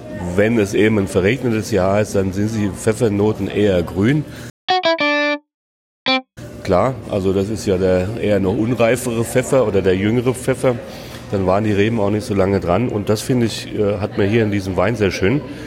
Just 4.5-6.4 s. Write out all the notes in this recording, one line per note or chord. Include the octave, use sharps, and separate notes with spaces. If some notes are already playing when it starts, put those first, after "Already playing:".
F#4
E4
D4
C4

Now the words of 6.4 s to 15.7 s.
Klar, also das ist ja der eher noch unreifere Pfeffer oder der jüngere Pfeffer. Dann waren die Reben auch nicht so lange dran. Und das finde ich, äh, hat mir hier in diesem Wein sehr schön.